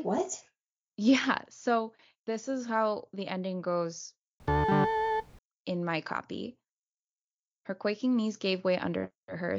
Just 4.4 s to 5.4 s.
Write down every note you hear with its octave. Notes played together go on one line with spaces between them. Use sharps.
D2 A4
D3 G3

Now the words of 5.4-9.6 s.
in my copy. Her quaking knees gave way under her.